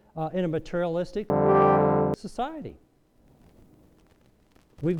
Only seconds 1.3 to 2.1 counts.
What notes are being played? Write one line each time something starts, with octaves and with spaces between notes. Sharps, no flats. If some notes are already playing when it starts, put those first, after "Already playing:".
Already playing: F2 D3 G3
G4